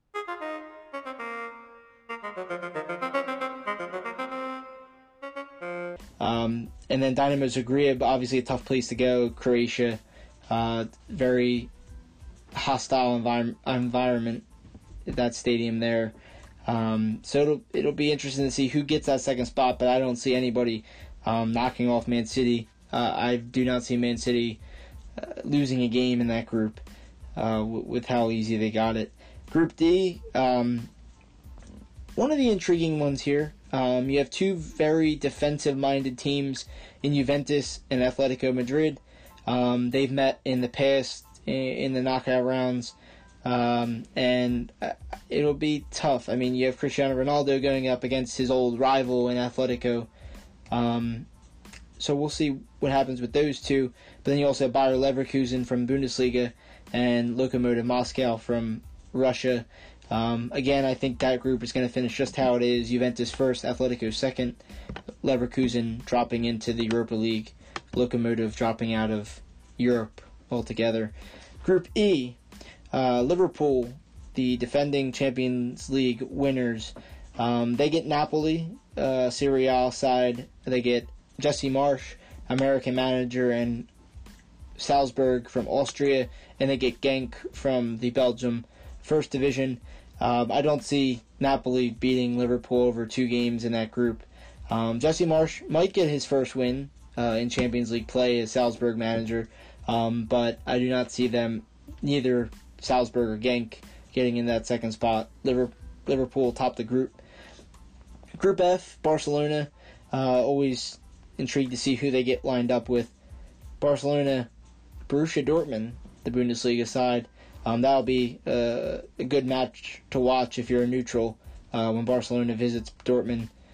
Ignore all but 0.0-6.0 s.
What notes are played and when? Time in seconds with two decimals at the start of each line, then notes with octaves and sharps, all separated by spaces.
0.15 G#4
0.28 F4
0.41 D#4
0.93 C#4
1.06 C4
1.19 A#3
2.09 A#3
2.23 G#3
2.37 F#3
2.50 F3
2.62 F3
2.75 D#3
2.89 F3
3.01 C4
3.14 C#4
3.28 C4
3.41 C4
3.67 G#3
3.79 F3
3.93 F#3
4.05 A#3
4.18 C4
4.31 C4
5.22 C#4
5.36 C#4
5.61 F3